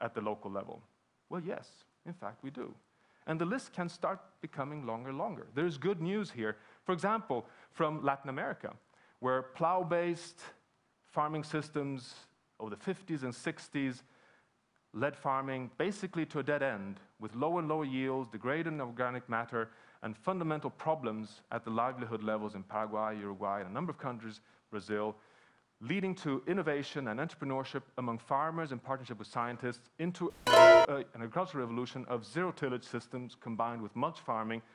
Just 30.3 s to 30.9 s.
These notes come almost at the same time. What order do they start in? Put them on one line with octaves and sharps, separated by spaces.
B4 F4 E5 A#4